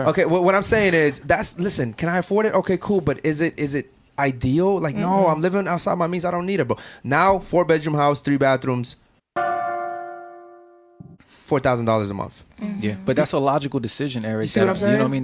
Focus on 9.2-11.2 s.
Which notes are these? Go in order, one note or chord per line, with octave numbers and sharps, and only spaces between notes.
F4 D5 F5 F#5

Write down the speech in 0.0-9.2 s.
Okay, well, what I'm saying is that's listen. Can I afford it? Okay, cool. But is it is it ideal? Like, no, I'm living outside my means. I don't need it, bro. Now, four bedroom house, three bathrooms,